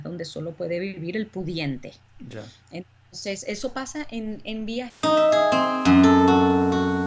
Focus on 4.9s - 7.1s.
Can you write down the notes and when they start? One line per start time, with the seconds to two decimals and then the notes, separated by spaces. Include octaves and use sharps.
5.03 D#4
5.17 E5
5.32 G#4
5.52 C4
5.85 F#2
6.03 A4
6.28 F#4
6.72 F#4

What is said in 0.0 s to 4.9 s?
donde solo puede vivir el pudiente. Entonces, eso pasa en, en vías